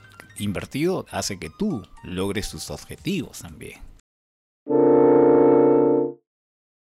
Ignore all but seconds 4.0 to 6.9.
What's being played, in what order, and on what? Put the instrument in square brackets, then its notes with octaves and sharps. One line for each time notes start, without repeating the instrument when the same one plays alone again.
[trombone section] C#3 C4 D4 F4 A4 A#4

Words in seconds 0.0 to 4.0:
invertido hace que tú logres tus objetivos también.